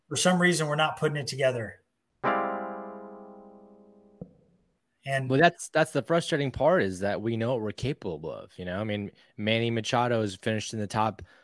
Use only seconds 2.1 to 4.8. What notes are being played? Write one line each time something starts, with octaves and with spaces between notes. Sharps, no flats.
G3 G#3 C4 E4 D5 F5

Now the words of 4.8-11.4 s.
And well, that's that's the frustrating part is that we know what we're capable of. You know, I mean, Manny Machado has finished in the top